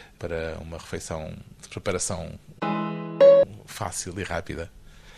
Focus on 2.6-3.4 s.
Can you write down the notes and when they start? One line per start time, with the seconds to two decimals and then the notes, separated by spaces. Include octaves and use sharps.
2.62 E3 G#3
3.21 C#5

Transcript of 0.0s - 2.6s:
para uma refeição de preparação